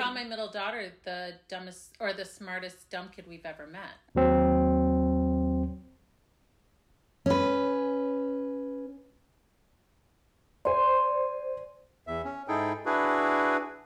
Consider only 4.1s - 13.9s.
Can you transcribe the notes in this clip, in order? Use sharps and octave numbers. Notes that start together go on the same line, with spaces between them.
D#2 F#3 C4
C#4 B4
C5 D5 G#5 C6
E2 E5
C#4
G#2 D#4 E4 G#4 A4 G5
D4 E4 F#4 G#4 B4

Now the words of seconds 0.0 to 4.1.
call my middle daughter the dumbest or the smartest dumb kid we've ever met.